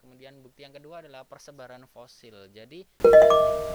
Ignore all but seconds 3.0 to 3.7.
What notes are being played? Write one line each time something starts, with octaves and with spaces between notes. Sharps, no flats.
A#4
D#5
E5
D6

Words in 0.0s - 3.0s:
Kemudian bukti yang kedua adalah persebaran fosil. Jadi